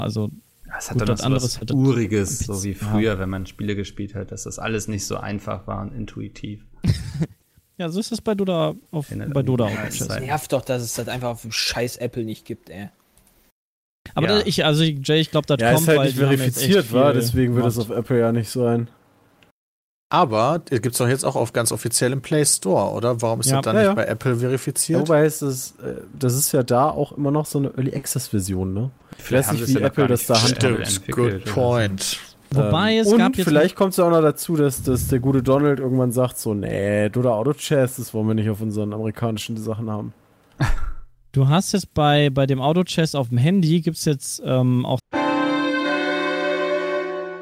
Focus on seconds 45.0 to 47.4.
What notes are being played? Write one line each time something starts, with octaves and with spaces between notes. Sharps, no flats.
C#3 E3 C4 D4 E4 C5
F3 F#4 D5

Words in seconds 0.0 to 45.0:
Also Das hat Gut, dann was halt das- Uriges, so wie Ja. früher, wenn man Spiele gespielt hat, dass das alles nicht so einfach war und intuitiv. ja, so ist das bei Dota auf, Erinnert bei Dota Chess. Zeit. Nervt doch, dass es das einfach auf dem scheiß Apple nicht gibt, ey. Aber Ja. da, ich, also Jay, ich glaube, das Ja, kommt, ist halt weil nicht verifiziert, war, deswegen wird es auf Apple ja nicht sein. Aber gibt es doch jetzt auch auf ganz offiziell im Play Store, oder? Warum ist Ja. das dann Ja, nicht bei Apple verifiziert? wobei es ist, äh, das ist ja da auch immer noch so eine Early Access Version, ne? Vielleicht weiß haben nicht, es wie Apple das da handhabt. Stimmt, good point. Wobei es und gab jetzt vielleicht kommt es ja auch noch dazu, dass, dass der gute Donald irgendwann sagt so, nee, Dota Auto Chess, das wollen wir nicht auf unseren amerikanischen Sachen haben. Du hast jetzt bei, bei dem Auto-Chess auf dem Handy gibt es jetzt ähm, auch